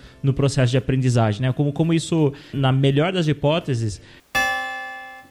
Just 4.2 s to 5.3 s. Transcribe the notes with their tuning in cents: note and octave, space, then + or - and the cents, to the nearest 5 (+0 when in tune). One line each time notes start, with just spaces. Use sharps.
C4 +0 D5 -25